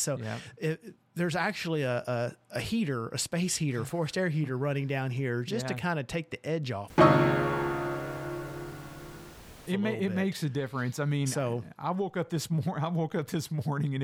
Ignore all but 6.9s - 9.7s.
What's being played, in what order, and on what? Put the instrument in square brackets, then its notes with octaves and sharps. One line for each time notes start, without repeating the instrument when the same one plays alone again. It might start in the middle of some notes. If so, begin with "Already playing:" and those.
[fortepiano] G#1 C#2 A#2 D#5 C#6 E6